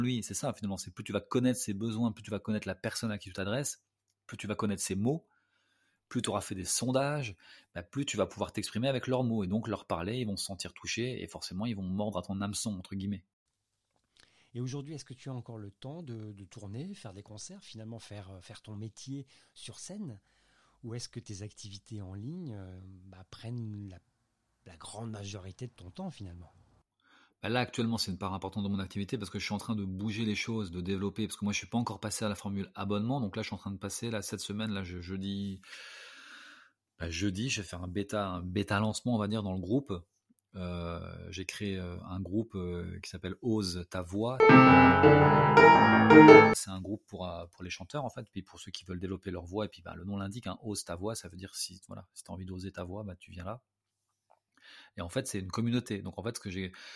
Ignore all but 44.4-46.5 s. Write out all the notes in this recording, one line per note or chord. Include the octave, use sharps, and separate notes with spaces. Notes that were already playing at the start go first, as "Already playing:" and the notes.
Already playing: A4
C3
F#1
F#1
D3
E1
E1
E3 A#4
A1
A1
D#3 A#4
A1 A4